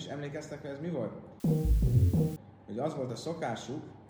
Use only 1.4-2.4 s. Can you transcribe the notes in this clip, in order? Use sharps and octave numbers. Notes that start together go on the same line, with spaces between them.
D#3
G#1
B2
F2
D#3